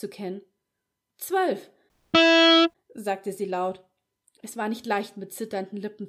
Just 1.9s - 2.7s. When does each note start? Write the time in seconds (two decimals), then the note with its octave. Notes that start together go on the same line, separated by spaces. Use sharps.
2.15 E4